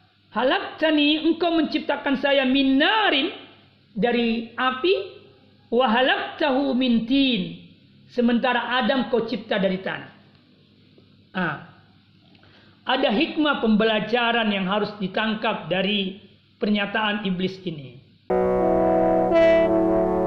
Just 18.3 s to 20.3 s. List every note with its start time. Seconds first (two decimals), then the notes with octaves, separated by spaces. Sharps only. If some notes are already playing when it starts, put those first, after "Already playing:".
Already playing: B2 F#3
18.58 E4
19.31 A2 F#3 E4
19.68 E4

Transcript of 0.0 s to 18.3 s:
halaqtani engkau menciptakan saya min narin dari api wa halaqtahu min tin Sementara Adam kau cipta dari tanah. Ah. Ada hikmah pembelajaran yang harus ditangkap dari pernyataan iblis ini.